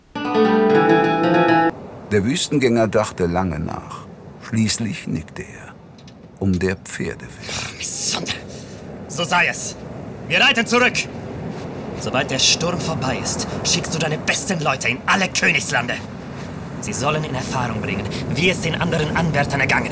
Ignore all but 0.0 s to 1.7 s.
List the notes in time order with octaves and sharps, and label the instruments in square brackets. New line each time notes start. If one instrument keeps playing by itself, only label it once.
[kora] D4
B3
A3
G3
D3
E3
E3
E3
F3
E3
E3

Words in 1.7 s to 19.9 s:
Der Wüstengänger dachte lange nach. Schließlich nickte er. Um der Pferde willen. So sei es. Wir reiten zurück. Sobald der Sturm vorbei ist, schickst du deine besten Leute in alle Königslande. Sie sollen in Erfahrung bringen, wie es den anderen Anwärtern ergangen